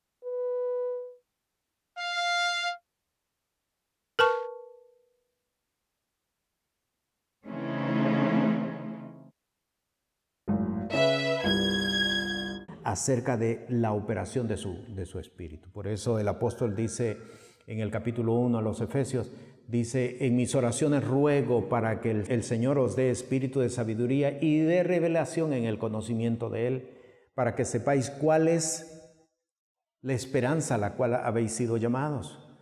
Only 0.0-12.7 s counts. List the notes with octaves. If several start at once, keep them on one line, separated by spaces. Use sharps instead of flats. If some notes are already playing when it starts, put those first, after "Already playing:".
B4
F5
A#4 B4 A5 C#6
C#3 E3 A3 C4 C#4 D#4
G#1 F#2 A2
C#3 C#4 B4 E5
G1 C2 G3 G#6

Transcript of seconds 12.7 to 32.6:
acerca de la operación de su, espíritu. Por eso el apóstol dice en el capítulo 1 a los Efesios, dice, en mis oraciones ruego para que el, el Señor os dé espíritu de sabiduría y de revelación en el conocimiento de Él, para que sepáis cuál es la esperanza a la cual habéis sido llamados